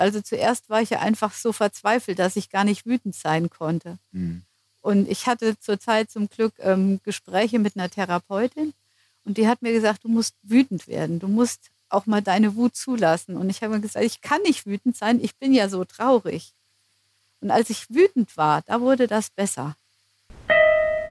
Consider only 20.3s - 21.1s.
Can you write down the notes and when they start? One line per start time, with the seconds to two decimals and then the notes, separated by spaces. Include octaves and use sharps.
20.50 D#5 E5